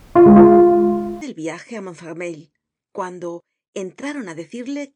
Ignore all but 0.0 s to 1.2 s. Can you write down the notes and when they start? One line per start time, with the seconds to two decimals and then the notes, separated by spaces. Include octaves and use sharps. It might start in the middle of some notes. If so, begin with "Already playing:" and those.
0.15 F4
0.26 G#3
0.36 F4